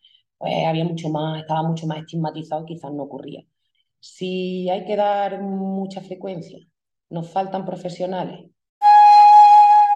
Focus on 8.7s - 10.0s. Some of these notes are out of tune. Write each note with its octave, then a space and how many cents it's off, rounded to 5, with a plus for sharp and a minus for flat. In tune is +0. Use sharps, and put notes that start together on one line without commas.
G#5 +0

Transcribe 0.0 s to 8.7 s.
pues, había mucho más, estaba mucho más estigmatizado quizás no ocurría. Si hay que dar mucha frecuencia, nos faltan profesionales